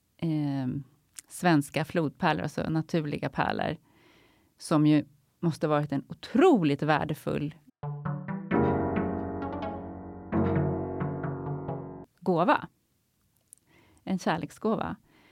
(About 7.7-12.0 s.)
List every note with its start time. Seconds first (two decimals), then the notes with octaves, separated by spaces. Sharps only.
7.83 D3
8.05 D3 F#3
8.28 E3 G3
8.51 F#1 E2 C#3 F#3 G3 A3
8.96 F#3 A3
9.42 C#4
9.52 D4
9.62 A3 C#4
10.32 F#1 F#2 E3 F#3 A3
10.46 G3
10.55 D3 F#3
11.00 D3 F#3
11.23 C#3 E3
11.46 D3
11.68 C#3 E3